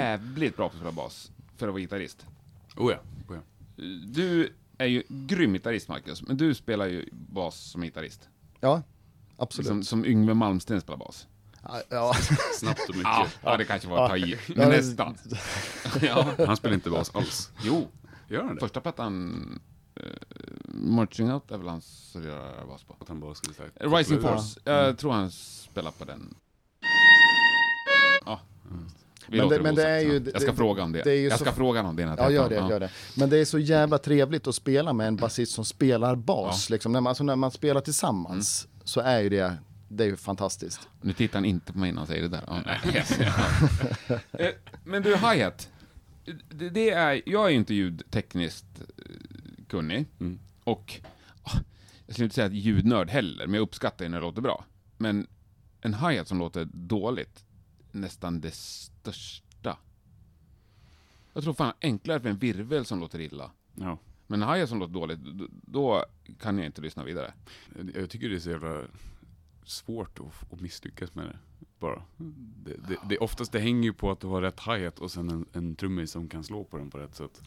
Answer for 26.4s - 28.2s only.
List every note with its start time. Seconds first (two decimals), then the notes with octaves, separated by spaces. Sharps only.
26.86 A#5
27.87 C#5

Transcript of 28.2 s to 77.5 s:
Ja. Vi Men det- men det är ju- Jag ska det- fråga om det. det är ju jag så- ska fråga om det när Ja, gör det, gör det. Men det är så jävla trevligt att spela med en basist som spelar bas. Liksom. När, man, alltså när man spelar tillsammans Mm. så är ju det, det är ju fantastiskt. Nu tittar han inte på mig när han säger det där. Ja. Eh, Men du, hi-hat. Det, det är, jag är ju inte ljudtekniskt eh, kunnig. Mm. Och ah, jag skulle inte säga att ljudnörd heller, men jag uppskattar ju när det låter bra. Men en hi-hat som låter dåligt, nästan det största. Jag tror fan enklare för en virvel som låter illa. Ja. Men en hi-hat som låter dåligt, då, kan jag inte lyssna vidare. Jag- tycker det är så jävla svårt att, att misslyckas med det. Bara. Det, det, det, oftast det hänger ju på att du har rätt hi-hat och sen en, en trummis som kan slå på den på rätt sätt.